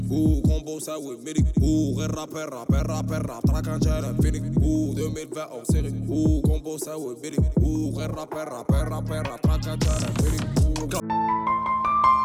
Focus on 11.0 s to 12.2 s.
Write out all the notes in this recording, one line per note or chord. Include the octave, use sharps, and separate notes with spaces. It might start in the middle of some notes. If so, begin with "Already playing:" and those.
Already playing: A2 E3 A3
A5
B5
C6
C6
D6
C6